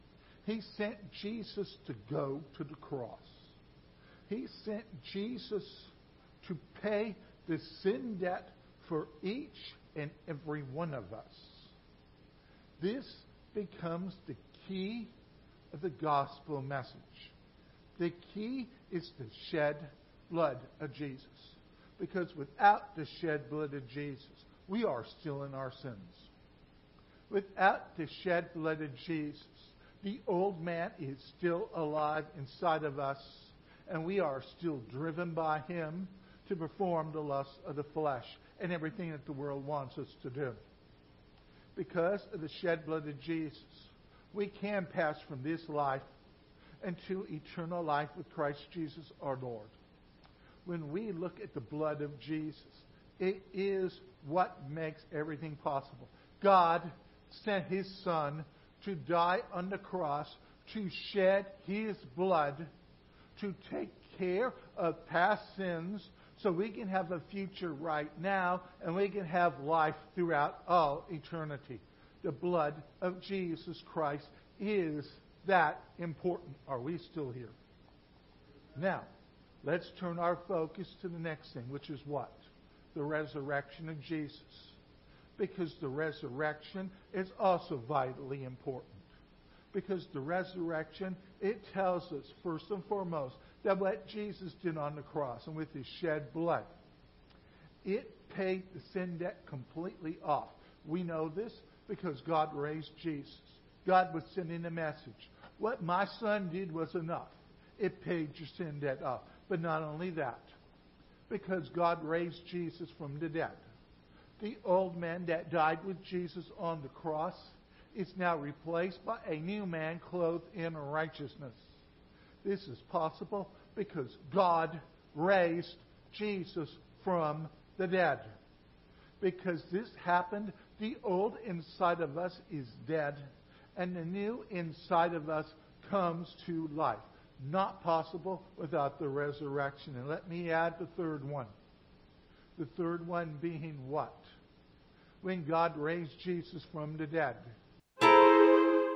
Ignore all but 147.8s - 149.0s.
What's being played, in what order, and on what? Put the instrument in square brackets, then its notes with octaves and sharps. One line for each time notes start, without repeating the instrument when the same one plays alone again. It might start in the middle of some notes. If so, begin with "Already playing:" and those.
[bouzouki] E4 A4 A#5 [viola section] G#4 C5